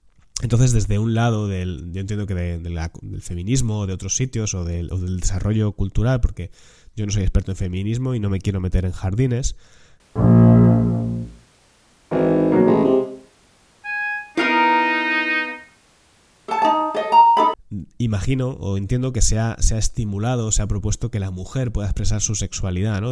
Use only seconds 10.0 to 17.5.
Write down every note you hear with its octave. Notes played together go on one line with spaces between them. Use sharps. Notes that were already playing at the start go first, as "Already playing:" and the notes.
A#1
G#1 D#3 E3
B2 F#3 A#3
A1 G#3
C3
G#5
B3 D#4 E4 A#4 F5
A4 A5
D#4 A5
A4 D#5
A#5
D#4 A4 B5